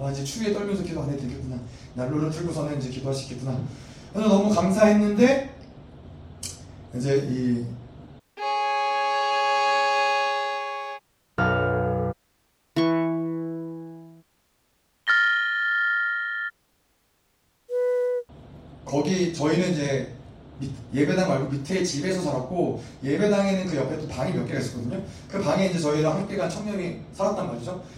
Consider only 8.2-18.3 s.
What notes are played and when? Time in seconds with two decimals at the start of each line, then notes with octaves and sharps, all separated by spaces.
8.39 G#4 C#5
11.38 B1 F#2 F#4 A4 F5 F6
12.76 E3 C#6
15.07 F6 A6 A#6 G7
17.70 B4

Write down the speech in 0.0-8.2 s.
아, 이제 추위에 떨면서 기도 안 해도 되겠구나. 난로를 틀고서는 이제 기도할 수 있겠구나. 그래서 너무 감사했는데 이제 이